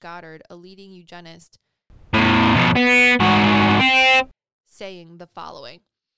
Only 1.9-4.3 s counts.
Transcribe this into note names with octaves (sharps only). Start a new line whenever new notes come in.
E2 A2
F2 B2
B3
G#2 F#4
C4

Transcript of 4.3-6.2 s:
saying the following